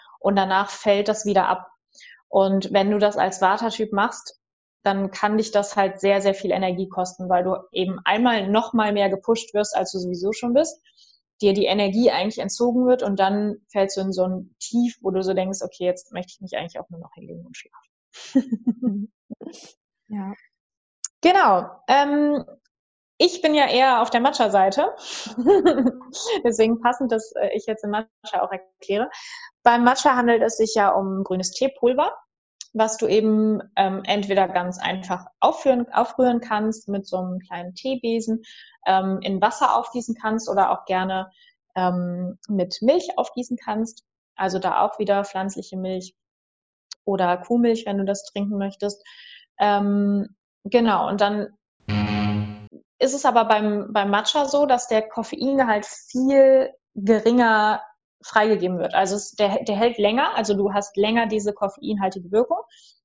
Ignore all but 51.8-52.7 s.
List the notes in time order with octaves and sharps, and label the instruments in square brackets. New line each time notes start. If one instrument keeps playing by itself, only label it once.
[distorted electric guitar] G#2
G#2